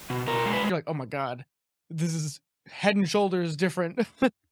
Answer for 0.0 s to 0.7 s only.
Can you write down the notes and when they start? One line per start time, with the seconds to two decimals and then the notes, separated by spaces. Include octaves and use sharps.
0.10 B2
0.27 B2 A#4
0.46 G#3
0.53 B4